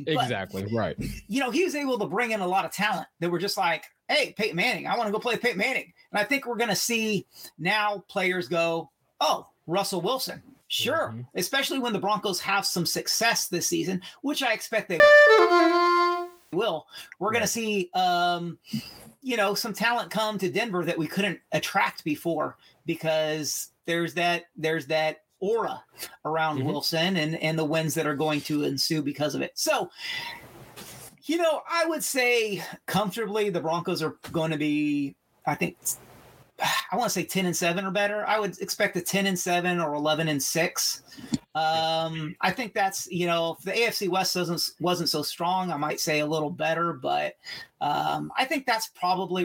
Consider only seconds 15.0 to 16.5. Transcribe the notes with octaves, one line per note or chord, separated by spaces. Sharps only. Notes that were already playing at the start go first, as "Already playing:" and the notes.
Already playing: D5
A4
F4
F4
E4
F4